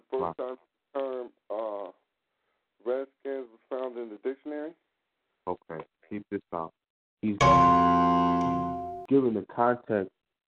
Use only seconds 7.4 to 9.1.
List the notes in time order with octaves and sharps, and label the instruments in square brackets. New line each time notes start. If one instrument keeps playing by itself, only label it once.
[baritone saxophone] F2 [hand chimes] F#4 F5 [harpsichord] C#5 G#5 [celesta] C6